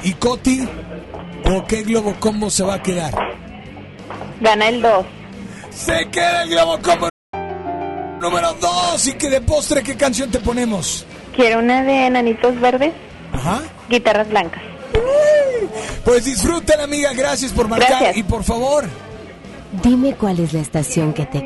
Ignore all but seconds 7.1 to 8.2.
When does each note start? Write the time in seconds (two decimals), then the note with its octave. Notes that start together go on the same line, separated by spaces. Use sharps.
7.33 F2 G4 G5
7.49 F#4 F#5
7.65 D3 F3 F4 F5
7.81 G4 G5
7.97 F#4 F#5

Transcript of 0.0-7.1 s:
y Coti o qué Globo Combo se va a quedar. Gana el 2. Se queda el Globo Combo